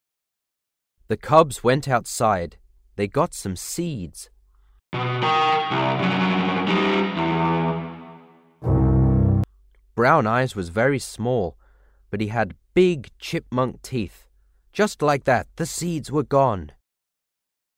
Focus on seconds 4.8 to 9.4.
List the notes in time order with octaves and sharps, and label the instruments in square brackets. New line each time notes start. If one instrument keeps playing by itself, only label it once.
[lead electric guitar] B2
A#4 G5
C2
G2 F#3
G3 D#4
E2
[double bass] C2 F#2
G2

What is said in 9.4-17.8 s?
Brown Eyes was very small, but he had big chipmunk teeth. Just like that, the seeds were gone.